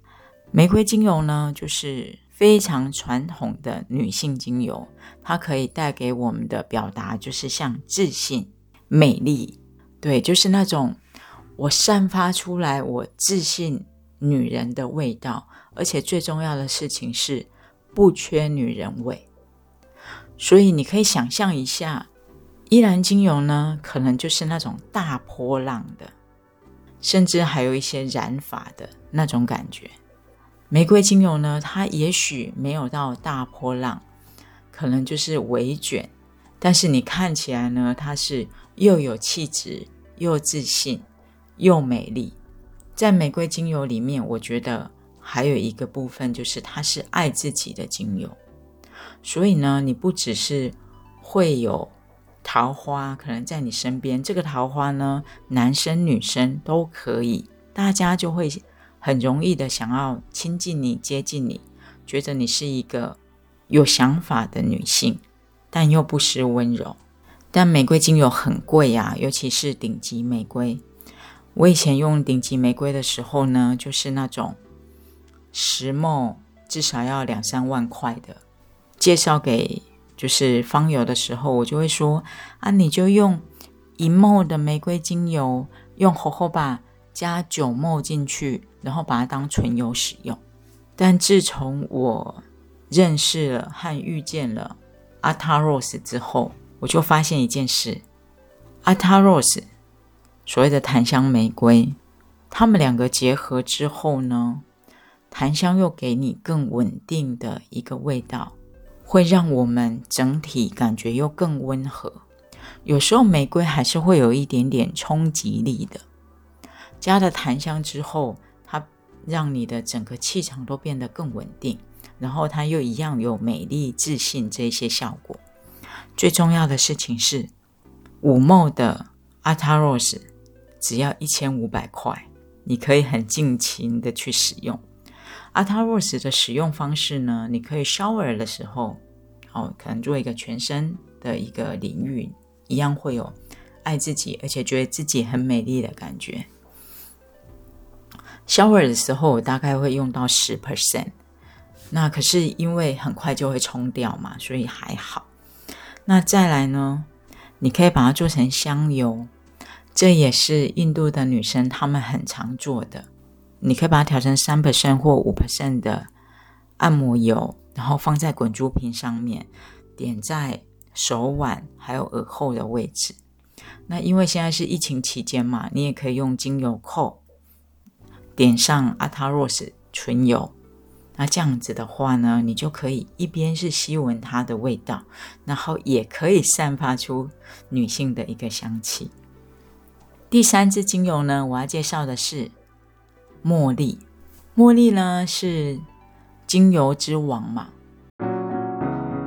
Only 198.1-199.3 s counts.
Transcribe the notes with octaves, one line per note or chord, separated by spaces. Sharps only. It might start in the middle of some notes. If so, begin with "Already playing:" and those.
A#2 F#3 C#4 F#4
A#2 F#3 C#4 F#4
C#2 C#3 E3 B3
C#3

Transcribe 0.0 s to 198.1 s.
玫瑰精油呢，就是非常传统的女性精油，它可以带给我们的表达就是像自信、美丽，对，就是那种。我散发出来我自信女人的味道，而且最重要的事情是不缺女人味。所以你可以想象一下，依兰精油呢，可能就是那种大波浪的，甚至还有一些染发的那种感觉。玫瑰精油呢，它也许没有到大波浪，可能就是微卷，但是你看起来呢，它是又有气质又自信。又美丽，在玫瑰精油里面，我觉得还有一个部分就是它是爱自己的精油。所以呢，你不只是会有桃花可能在你身边，这个桃花呢，男生女生都可以，大家就会很容易的想要亲近你、接近你，觉得你是一个有想法的女性，但又不失温柔。但玫瑰精油很贵呀，尤其是顶级玫瑰。我以前用顶级玫瑰的时候呢，就是那种十墨至少要两三万块的。介绍给就是芳友的时候，我就会说啊，你就用一沫的玫瑰精油，用荷荷巴加九沫进去，然后把它当唇油使用。但自从我认识了和遇见了阿塔罗斯之后，我就发现一件事：阿塔罗斯所谓的檀香玫瑰，它们两个结合之后呢，檀香又给你更稳定的一个味道，会让我们整体感觉又更温和。有时候玫瑰还是会有一点点冲击力的，加了檀香之后，它让你的整个气场都变得更稳定，然后它又一样有美丽、自信这些效果。最重要的事情是，五茂的阿塔罗斯只要一千五百块，你可以很尽情的去使用。阿塔罗斯的使用方式呢，你可以 shower 的时候，哦，可能做一个全身的一个淋浴。一样会有爱自己，而且觉得自己很美丽的感觉。shower 的时候，我大概会用到十 percent，那可是因为很快就会冲掉嘛，所以还好。那再来呢，你可以把它做成香油，这也是印度的女生她们很常做的。你可以把它调成三 percent 或五 percent 的 按摩油，然后放在滚珠瓶上面，点在。手腕还有耳后的位置，那因为现在是疫情期间嘛，你也可以用精油扣点上阿塔若斯唇油，那这样子的话呢，你就可以一边是吸闻它的味道，然后也可以散发出女性的一个香气。第三支精油呢，我要介绍的是茉莉。茉莉呢是精油之王嘛，